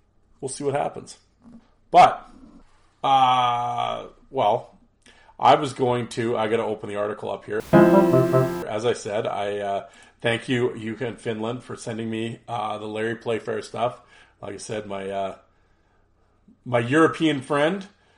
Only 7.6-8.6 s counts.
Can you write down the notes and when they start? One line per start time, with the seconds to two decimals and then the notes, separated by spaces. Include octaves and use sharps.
7.73 F3 G#3 C4 E4
7.93 G3
8.12 C3
8.33 C3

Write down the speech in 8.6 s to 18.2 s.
As I said, I, uh, thank you, you and Finland, for sending me, uh, the Larry Playfair stuff. Like I said, my, uh, my European friend